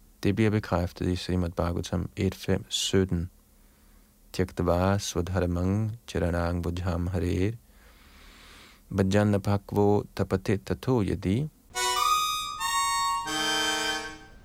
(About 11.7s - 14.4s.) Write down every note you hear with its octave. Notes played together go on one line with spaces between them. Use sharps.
F#4 B4 F#5
D6 D#6
A#5 C#6
D#3 A3 G5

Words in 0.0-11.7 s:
Det bliver bekræftet i Srimad Bhagavatam 1.5.17 tyaktava swadharmang charanang bhujham harer bhajanapakvo tapate tato yadi